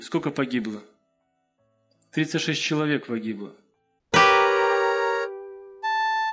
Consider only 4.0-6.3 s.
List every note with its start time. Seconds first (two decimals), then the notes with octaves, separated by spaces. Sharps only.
4.14 G4 A#4 B4 C#5 A#5
5.83 A5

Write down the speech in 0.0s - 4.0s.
Сколько погибло? 36 человек погибло.